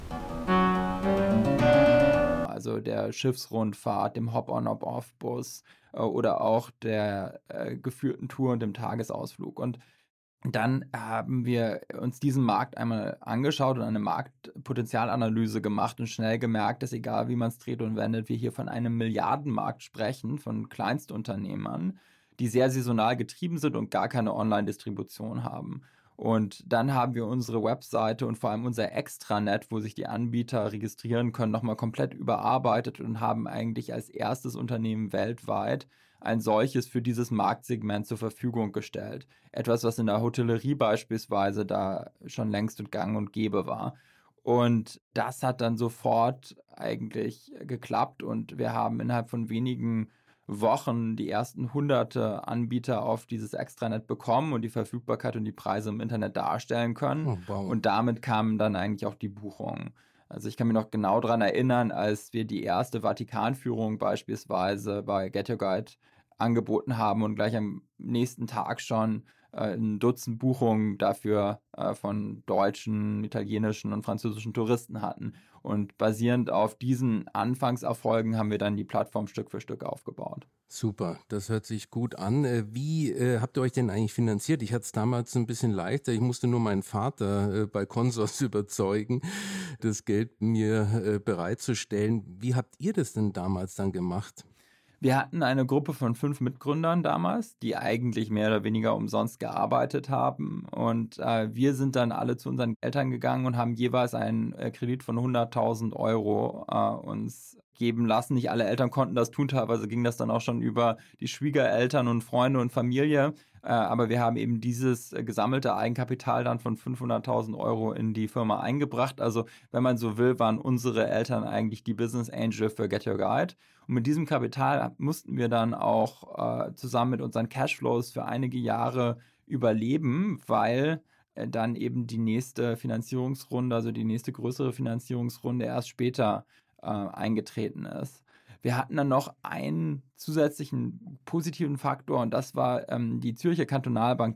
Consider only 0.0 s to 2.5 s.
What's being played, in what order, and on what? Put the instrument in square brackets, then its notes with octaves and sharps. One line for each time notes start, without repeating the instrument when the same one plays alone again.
[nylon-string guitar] E2
F#2
E2
[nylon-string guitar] F#2 [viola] F#3
[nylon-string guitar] F#2
[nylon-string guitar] F#2 [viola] G3
[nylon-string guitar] G2
A2
C#3
[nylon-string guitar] B2 D3 [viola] D4
[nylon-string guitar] C#3
B2
C#3
E2